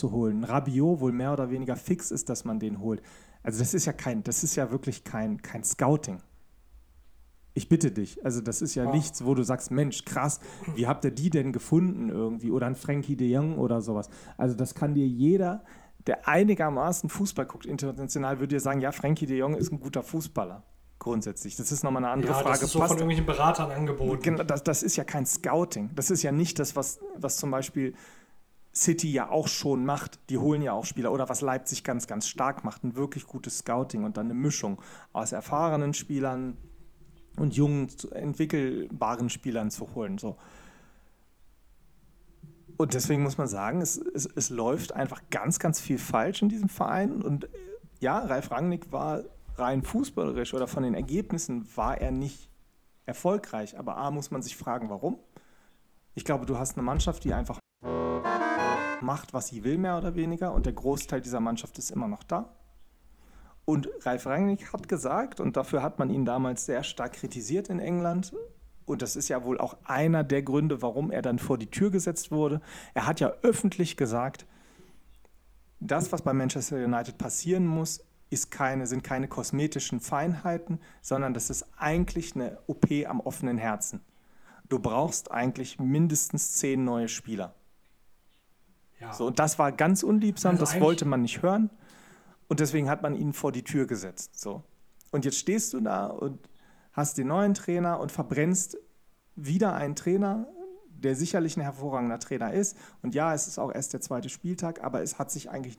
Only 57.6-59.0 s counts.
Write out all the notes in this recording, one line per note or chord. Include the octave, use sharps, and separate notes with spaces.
E2 B2
G3 A3 A#3 F4
A#3 D#4 E4
F#2 B2 A3 B4 G#5
D4 C5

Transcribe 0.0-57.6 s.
zu holen, ein Rabiot wohl mehr oder weniger fix ist, dass man den holt. Also das ist ja kein, das ist ja wirklich kein, kein Scouting. Ich bitte dich. Also das ist ja oh. nichts, wo du sagst, Mensch, krass, wie habt ihr die denn gefunden irgendwie? Oder ein Frankie de Jong oder sowas. Also das kann dir jeder, der einigermaßen Fußball guckt, international, würde dir sagen, ja, Frankie de Jong ist ein guter Fußballer grundsätzlich. Das ist nochmal eine andere ja, Frage. Das ist so von irgendwelchen Beratern angeboten. Das, das, ist ja kein Scouting. Das ist ja nicht das, was, was zum Beispiel City ja auch schon macht. Die holen ja auch Spieler. Oder was Leipzig ganz, ganz stark macht. Ein wirklich gutes Scouting und dann eine Mischung aus erfahrenen Spielern, und jungen, entwickelbaren Spielern zu holen. So. Und deswegen muss man sagen, es, es, es läuft einfach ganz, ganz viel falsch in diesem Verein. Und ja, Ralf Rangnick war rein fußballerisch oder von den Ergebnissen war er nicht erfolgreich. Aber A, muss man sich fragen, warum. Ich glaube, du hast eine Mannschaft, die einfach